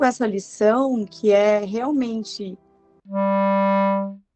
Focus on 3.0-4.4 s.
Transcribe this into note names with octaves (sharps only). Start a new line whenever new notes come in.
G3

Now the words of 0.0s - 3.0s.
com essa lição que é realmente